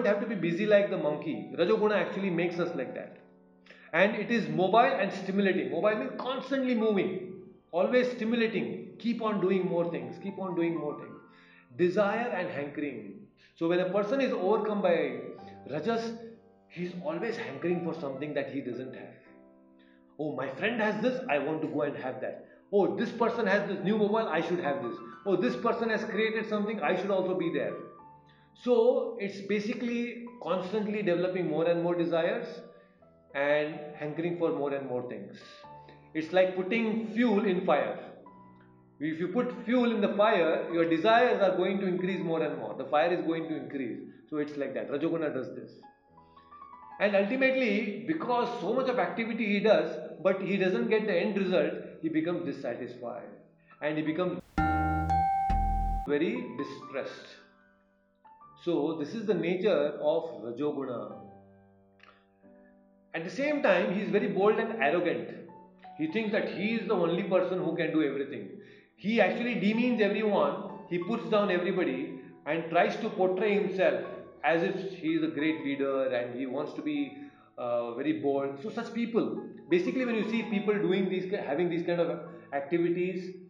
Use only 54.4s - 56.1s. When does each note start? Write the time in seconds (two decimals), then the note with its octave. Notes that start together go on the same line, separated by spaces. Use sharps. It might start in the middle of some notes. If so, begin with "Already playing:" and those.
54.58 E2 D#4 G5 F6
55.10 G5
55.50 E1 D#3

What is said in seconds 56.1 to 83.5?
very distressed. So, this is the nature of Rajoguna. At the same time, he is very bold and arrogant. He thinks that he is the only person who can do everything. He actually demeans everyone, he puts down everybody and tries to portray himself as if he is a great leader and he wants to be uh, very bold. So such people, basically, when you see people doing these, having these kind of activities